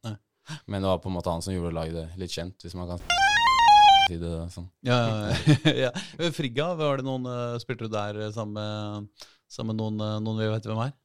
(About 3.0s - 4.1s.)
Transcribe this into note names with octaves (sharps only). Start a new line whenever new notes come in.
F5
G5
G#5
A#5
C6
A#5
G#5
G5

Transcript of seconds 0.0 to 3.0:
Nei. Men det var på en måte han som gjorde laget litt kjent, hvis man kan